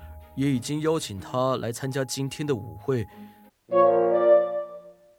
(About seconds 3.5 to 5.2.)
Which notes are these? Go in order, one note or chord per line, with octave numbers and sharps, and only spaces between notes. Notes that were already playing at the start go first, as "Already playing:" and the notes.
A#2 F3 C#5
D5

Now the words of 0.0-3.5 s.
也已经邀请她来参加今天的舞会。